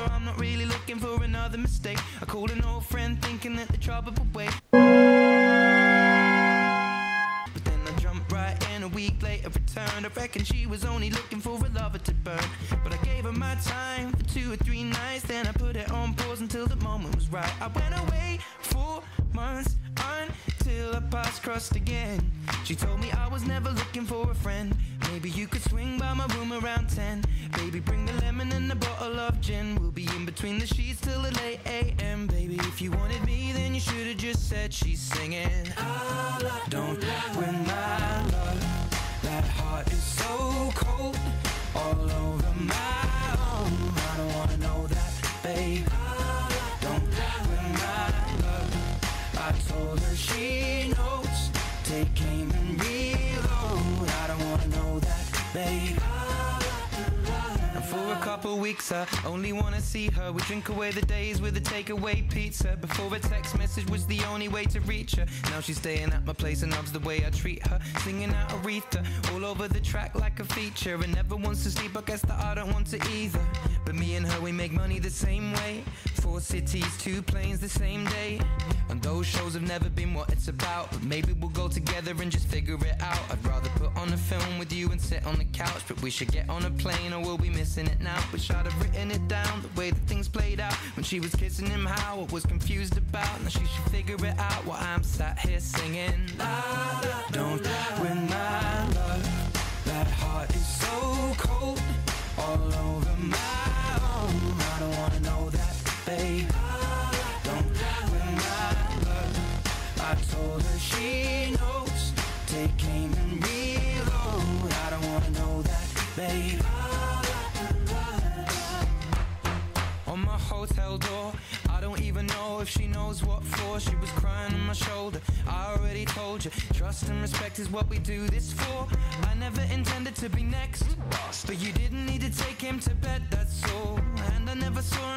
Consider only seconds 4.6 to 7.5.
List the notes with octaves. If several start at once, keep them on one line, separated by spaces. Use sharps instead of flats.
G3 B3 B4 C#5 F5 G#5 C6